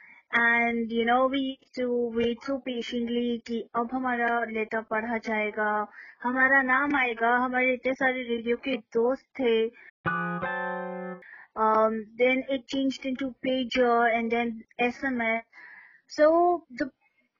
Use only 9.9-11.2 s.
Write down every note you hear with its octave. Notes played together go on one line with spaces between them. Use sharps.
F3 G#4 D6 F#6
F#3 C5 G5 A5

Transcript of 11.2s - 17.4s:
um, then it changed into pager and then SMS. So the